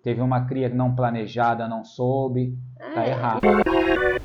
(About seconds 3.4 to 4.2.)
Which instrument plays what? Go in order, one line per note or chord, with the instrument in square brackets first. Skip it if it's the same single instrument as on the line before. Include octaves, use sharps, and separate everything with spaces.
[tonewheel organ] G#3 F#4 A4 C5 F5 F#5
E4 F#4 C5 G#5 A#5
F#4 B4 D5